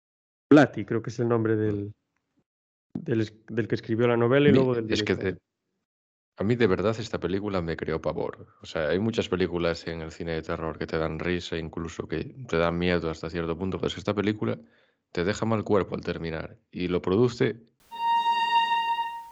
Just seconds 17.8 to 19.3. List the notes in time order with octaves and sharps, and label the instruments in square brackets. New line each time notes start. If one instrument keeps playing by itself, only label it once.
[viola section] A#5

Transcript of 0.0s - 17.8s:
Plati, creo que es el nombre del, del, que escribió la novela y luego del... Es que a mí de verdad esta película me creó pavor. O sea, hay muchas películas en el cine de terror que te dan risa, incluso que te dan miedo hasta cierto punto, pero es que esta película te deja mal cuerpo al terminar y lo produce